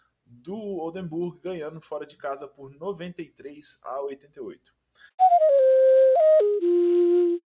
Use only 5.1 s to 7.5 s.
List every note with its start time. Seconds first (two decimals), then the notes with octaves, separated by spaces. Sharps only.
5.20 F#5
5.30 F5
5.39 D#5
5.49 C#5
5.59 C5
6.16 F5
6.20 D#5
6.40 G#4
6.61 F4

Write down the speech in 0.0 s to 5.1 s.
do Oldenburg, ganhando fora de casa por 93 a 88.